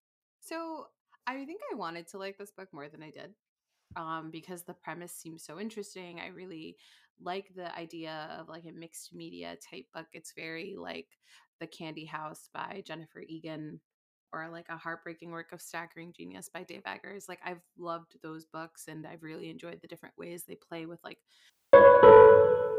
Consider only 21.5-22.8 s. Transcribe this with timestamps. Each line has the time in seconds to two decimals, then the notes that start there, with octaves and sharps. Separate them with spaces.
21.73 B4 C#5
22.03 A4 B4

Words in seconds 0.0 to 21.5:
So, I think I wanted to like this book more than I did um, because the premise seems so interesting. I really like the idea of like a mixed media type book. It's very like The Candy House by Jennifer Egan or like a heartbreaking work of staggering genius by dave eggers like i've loved those books and i've really enjoyed the different ways they play with like